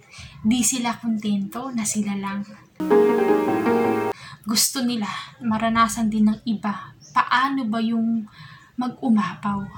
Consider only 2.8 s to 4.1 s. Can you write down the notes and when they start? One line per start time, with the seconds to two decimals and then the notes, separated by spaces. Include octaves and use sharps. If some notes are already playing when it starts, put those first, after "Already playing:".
Already playing: F#3 D#4
2.90 G#3 A#3 G#4
3.09 A#3
3.18 G4
3.28 G#3 D#4 G#4
3.48 A2
3.66 A#3 A#4
3.84 A2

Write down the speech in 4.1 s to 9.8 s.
Gusto nila maranasan din ng iba. Paano ba yung mag-umapaw,